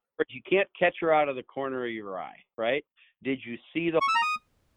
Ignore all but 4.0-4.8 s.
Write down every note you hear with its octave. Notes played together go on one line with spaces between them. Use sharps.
C#6
E6
A#5
D#6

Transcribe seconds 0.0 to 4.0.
You can't catch her out of the corner of your eye, right? Did you see the